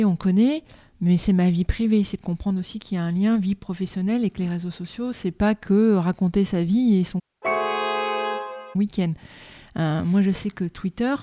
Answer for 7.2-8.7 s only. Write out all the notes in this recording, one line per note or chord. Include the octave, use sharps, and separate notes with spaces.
A3 F#4 G#4 C5 E5 C#6 C#7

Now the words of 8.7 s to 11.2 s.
week-end. Euh, moi, je sais que Twitter,